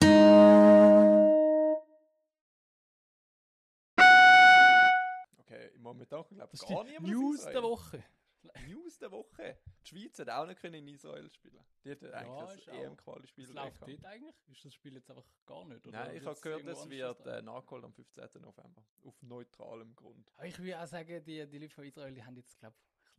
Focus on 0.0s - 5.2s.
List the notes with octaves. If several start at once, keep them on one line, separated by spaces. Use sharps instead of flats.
G#3 D#4
F#5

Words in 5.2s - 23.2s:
Okay, momentan glaube Das ich ist gar die niemand News der Woche. News der Woche. Die Schweiz hat auch nicht in Israel spielen. Die hätten eigentlich ist das EM-Quali-Spiel Was läuft dort eigentlich? Ist das Spiel jetzt einfach gar nicht? Oder Nein, ich habe gehört, es wird äh, nachgeholt am 15. November. Auf neutralem Grund. Aber ich würde auch sagen, die, die Leute von Israel die haben jetzt, glaube ich,